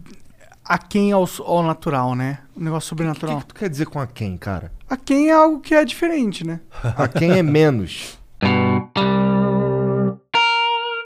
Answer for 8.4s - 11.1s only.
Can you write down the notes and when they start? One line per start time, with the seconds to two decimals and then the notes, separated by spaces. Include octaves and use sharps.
8.42 G2 B2
8.97 C2 G3
10.35 A#4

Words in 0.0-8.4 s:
a quem ao, ao natural, né? Um negócio sobrenatural. O que tu quer dizer com a quem, cara? A quem é algo que é diferente, né? A quem é menos.